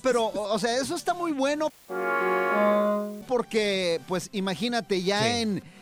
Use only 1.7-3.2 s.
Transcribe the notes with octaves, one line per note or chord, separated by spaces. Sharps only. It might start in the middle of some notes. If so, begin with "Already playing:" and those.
F#3 A#3 C#4 F4 G#4 C#5
F#3
G#3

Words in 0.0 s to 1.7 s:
pero, o sea, eso está muy bueno